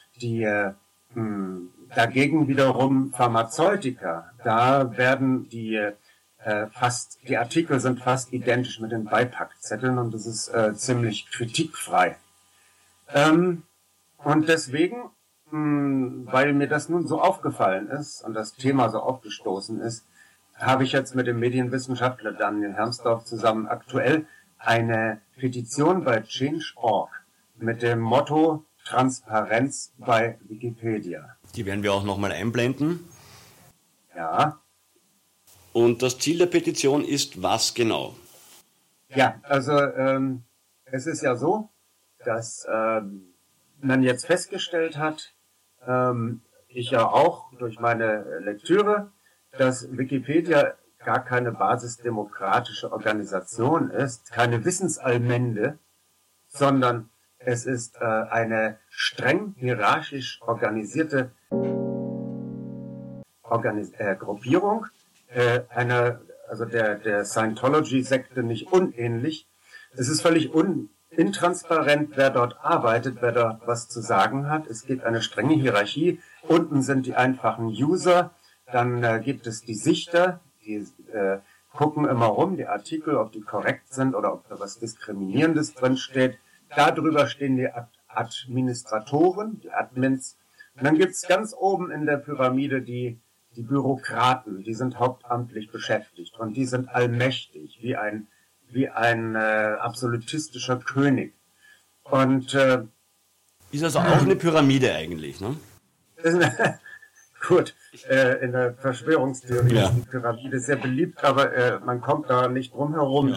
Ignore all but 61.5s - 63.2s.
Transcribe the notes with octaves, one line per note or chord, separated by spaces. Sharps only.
C3 G3 A#3 C#4